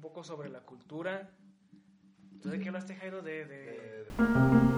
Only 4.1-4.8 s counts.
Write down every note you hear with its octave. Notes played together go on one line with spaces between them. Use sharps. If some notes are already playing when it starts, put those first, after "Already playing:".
A#3 A#4
C3
A#3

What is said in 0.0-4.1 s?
poco sobre la cultura. ¿Tú de qué hablaste, Jairo? De, de,